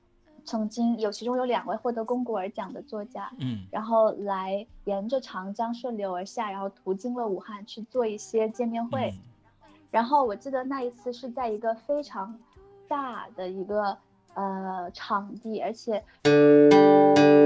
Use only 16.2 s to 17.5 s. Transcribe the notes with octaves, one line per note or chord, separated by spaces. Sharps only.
D3
G3
D3